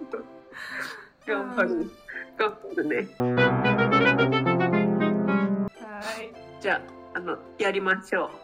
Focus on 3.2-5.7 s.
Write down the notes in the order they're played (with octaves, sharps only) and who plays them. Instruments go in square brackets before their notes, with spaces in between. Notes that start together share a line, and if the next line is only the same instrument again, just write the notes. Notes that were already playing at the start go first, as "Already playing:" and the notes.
Already playing: [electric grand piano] B2
[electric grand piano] C2 [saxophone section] B4
[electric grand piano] G#3 [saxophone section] B4
[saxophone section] A#4
[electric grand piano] C#4 [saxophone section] A4
[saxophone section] A#4
B4
[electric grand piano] C3 [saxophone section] A#4
[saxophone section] A4
[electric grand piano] F3 [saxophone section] A4
[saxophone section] F#4
[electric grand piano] G#3 [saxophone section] F4
[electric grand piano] G#3 [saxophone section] D#4
[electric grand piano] G3 [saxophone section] C#4